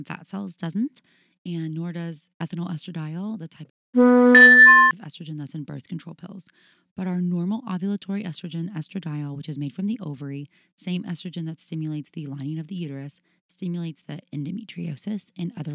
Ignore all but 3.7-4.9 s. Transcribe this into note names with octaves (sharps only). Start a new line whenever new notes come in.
B3
A6
C6